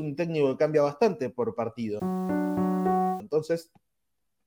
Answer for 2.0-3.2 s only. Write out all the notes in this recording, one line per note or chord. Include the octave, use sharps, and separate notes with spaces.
F#3
D4
F#3
F#4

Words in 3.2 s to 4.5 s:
Entonces,